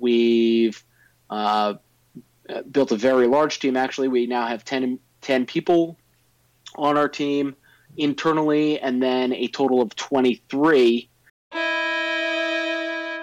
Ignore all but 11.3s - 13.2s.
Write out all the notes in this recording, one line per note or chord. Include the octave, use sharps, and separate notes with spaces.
E4 D#5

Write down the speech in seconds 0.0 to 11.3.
We've uh, built a very large team. Actually, we now have 10, 10 people on our team internally, and then a total of 23